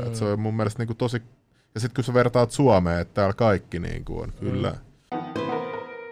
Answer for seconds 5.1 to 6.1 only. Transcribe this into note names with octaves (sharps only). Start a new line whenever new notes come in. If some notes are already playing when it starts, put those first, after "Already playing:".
D#3 F3 B3
C3 E3 B4 C5
B3 A#4
A#4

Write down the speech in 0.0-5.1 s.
Mm. Et se on mun mielestä niin kuin tosi... Ja sitten kun sä vertaat Suomeen, että täällä kaikki niin kuin on mm. kyllä